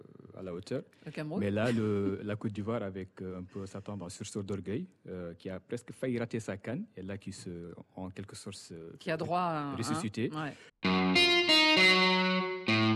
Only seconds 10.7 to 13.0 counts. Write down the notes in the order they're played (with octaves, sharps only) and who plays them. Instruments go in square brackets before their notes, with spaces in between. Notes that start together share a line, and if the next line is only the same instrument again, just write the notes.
[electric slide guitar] F#2
F4
D#4
F#3
A2